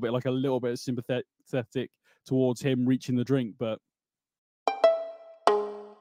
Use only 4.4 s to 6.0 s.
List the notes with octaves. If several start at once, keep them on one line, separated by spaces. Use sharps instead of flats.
G5
E5
G#3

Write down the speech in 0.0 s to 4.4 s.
bit, like a little bit sympathetic towards him reaching the drink, but